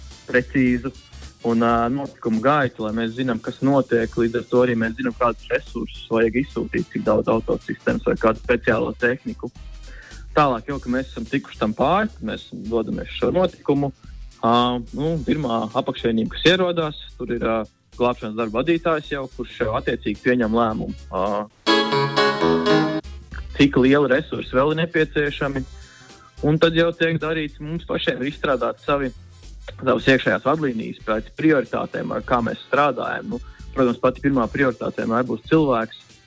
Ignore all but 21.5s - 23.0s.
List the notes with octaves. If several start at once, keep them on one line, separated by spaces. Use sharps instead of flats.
A3 C#4 E4 G#4
C#3
G#3 C#4 F#4
E2
D#3 G#3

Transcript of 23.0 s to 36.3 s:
cik liela resursa vēl ir nepieciešami. Un tad jau tiek darīts mums pašiem izstrādāt savi, savas iekšējās vadlīnijas pēc prioritātēm, ar kā mēs strādājam. Nu, protams, pati pirmā prioritāte vienmēr būs cilvēks.